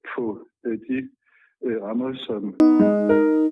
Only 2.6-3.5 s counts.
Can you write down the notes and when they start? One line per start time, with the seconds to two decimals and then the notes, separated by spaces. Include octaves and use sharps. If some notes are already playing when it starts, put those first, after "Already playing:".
Already playing: B3 D#4
2.79 G#3
3.09 A#4